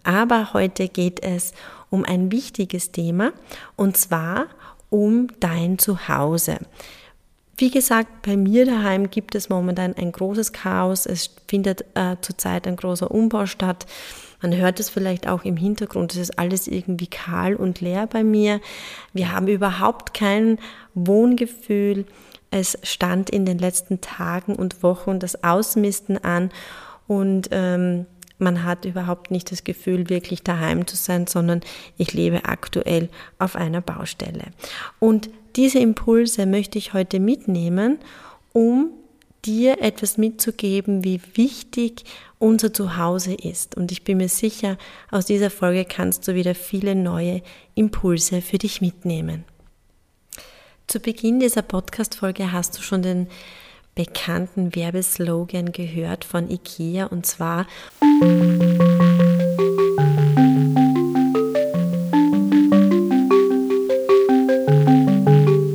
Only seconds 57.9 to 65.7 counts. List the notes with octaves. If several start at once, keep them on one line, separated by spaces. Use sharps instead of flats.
D4
F3
F3
F3
F3
F3
F3
C5
G4
G4
D3
D3
C4
D3
C4
F4
C4
A4
D5
F3
F3
D4
G3
D4
G3
F4
C4
G4
C4
G4
C5
G4
C4
C5
D3
C4
G3
D3
G4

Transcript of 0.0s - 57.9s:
Aber heute geht es um ein wichtiges Thema und zwar um dein Zuhause. Wie gesagt, bei mir daheim gibt es momentan ein großes Chaos. Es findet äh, zurzeit ein großer Umbau statt. Man hört es vielleicht auch im Hintergrund. Es ist alles irgendwie kahl und leer bei mir. Wir haben überhaupt kein Wohngefühl. Es stand in den letzten Tagen und Wochen das Ausmisten an und ähm, man hat überhaupt nicht das Gefühl, wirklich daheim zu sein, sondern ich lebe aktuell auf einer Baustelle. Und diese Impulse möchte ich heute mitnehmen, um dir etwas mitzugeben, wie wichtig unser Zuhause ist. Und ich bin mir sicher, aus dieser Folge kannst du wieder viele neue Impulse für dich mitnehmen. Zu Beginn dieser Podcast-Folge hast du schon den bekannten Werbeslogan gehört von IKEA und zwar